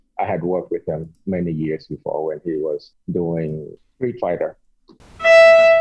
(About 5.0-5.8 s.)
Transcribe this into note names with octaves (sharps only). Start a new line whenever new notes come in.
E5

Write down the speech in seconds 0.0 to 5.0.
I had worked with him many years before when he was doing Street Fighter.